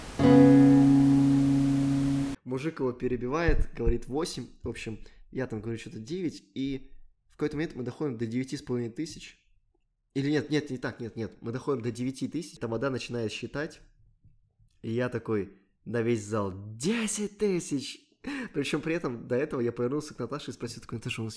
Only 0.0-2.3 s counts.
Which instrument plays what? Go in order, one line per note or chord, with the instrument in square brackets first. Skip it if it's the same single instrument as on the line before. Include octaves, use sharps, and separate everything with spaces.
[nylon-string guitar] C#3 B3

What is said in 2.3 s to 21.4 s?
Мужик его перебивает, говорит 8. В общем, я там говорю что-то 9. И в какой-то момент мы доходим до 9,5 тысяч. Или нет, нет, не так, нет, нет. Мы доходим до 9 тысяч. Тамада начинает считать. И я такой на весь зал 10 тысяч. Причем при этом до этого я повернулся к Наташе и спросил, такой, Наташа, у нас